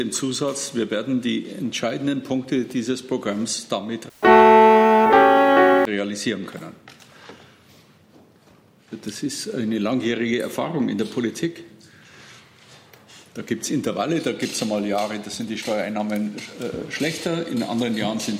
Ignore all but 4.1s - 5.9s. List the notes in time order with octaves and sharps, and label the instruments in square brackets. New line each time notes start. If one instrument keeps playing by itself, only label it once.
[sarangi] A3 [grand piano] F#4
[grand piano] A4
[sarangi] C#4 [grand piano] G4
[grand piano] F#4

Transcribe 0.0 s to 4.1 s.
dem Zusatz, wir werden die entscheidenden Punkte dieses Programms damit